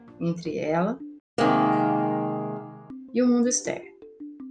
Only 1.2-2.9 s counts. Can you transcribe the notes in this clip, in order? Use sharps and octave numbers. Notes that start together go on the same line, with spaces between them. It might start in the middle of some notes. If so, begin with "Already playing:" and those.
C3 D#3 G#3 A#3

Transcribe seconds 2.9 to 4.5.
e o mundo externo.